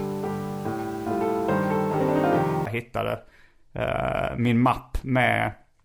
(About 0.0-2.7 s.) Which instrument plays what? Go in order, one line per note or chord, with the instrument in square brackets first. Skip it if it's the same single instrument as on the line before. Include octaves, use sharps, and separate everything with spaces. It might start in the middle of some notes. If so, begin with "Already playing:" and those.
Already playing: [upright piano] G2 D3 G3 A4
G2 D3 G3 G4
A2 G3
A2 G3 F4
A4
G2 D#3 G3 C5
A4
G2 D#3 G3
C4
D4
D#4
F4
F2 C3 D#3 G3 G4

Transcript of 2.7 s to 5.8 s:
hittade uh, min mapp med,